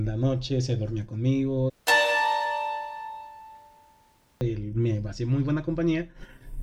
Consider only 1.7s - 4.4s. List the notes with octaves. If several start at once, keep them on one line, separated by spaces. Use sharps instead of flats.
D5 A5 A#5